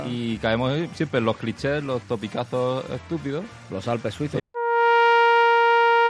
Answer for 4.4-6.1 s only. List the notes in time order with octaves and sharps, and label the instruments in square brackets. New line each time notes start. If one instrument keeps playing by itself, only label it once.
[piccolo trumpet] A#4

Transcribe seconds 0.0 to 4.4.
Y caemos siempre en los clichés, los topicazos estúpidos. Los Alpes suizos.